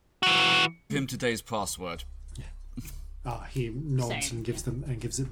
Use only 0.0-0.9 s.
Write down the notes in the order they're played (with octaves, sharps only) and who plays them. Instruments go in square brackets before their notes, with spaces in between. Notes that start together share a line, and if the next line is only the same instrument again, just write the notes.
[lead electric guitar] E3 F#4